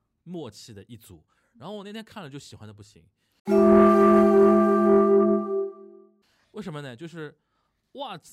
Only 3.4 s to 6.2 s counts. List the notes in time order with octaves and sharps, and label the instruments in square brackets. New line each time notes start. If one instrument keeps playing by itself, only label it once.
[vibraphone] G#3 F4 E5 [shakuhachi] G4